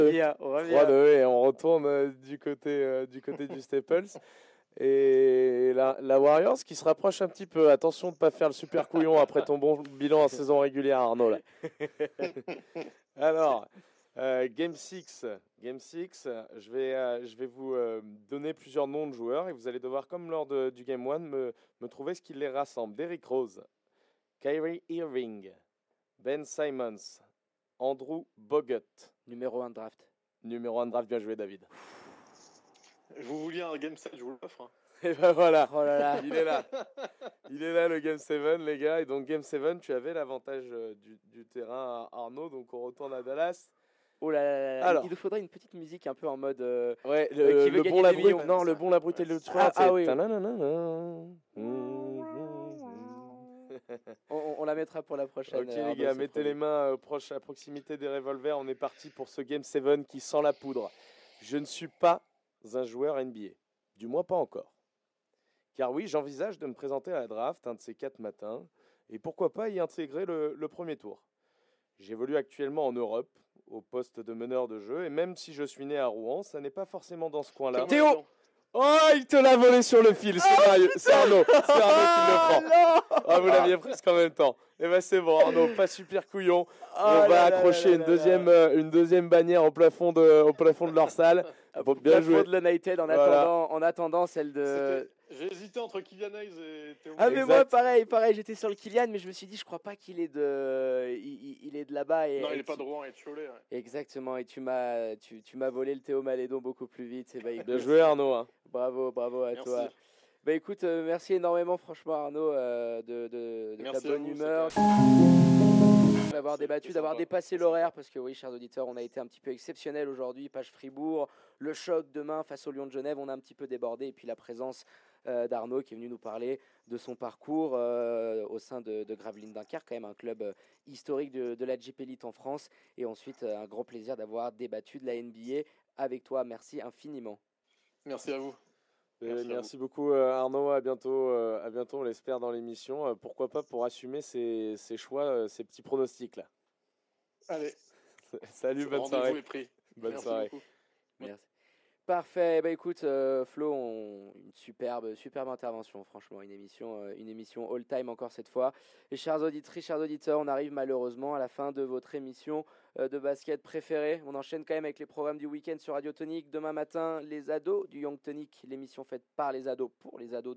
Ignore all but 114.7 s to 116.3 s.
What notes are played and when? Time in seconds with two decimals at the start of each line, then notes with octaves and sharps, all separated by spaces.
114.76 G#3 G#5
114.97 C3
115.19 F3
115.40 C3
115.60 G#3
115.81 G#3
116.03 D#4